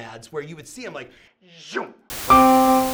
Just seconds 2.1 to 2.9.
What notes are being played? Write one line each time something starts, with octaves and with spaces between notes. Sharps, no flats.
C4 D6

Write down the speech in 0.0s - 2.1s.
ads where you would see him like, Zoom,